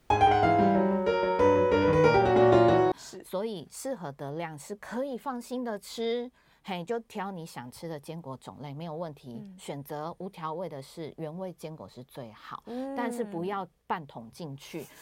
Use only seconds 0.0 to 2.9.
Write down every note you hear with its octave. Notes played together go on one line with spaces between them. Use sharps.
G#2 G#5
G5
G#2
F#5
E3 F5
G3
F#3
F#3
F#3 A#4
F#3
G2 B4
F#3
G2 A#4
B4
D#3
B4
A#2 A#4
G4
F#3
F#4
A#2 F#4
F#3 F4
E3 F#4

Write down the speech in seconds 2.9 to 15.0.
是、嗯，所以适合的量是可以放心的吃。嘿，就挑你想吃的坚果种类，没有问题。嗯、选择无调味的是原味坚果是最好，嗯、但是不要半桶进去，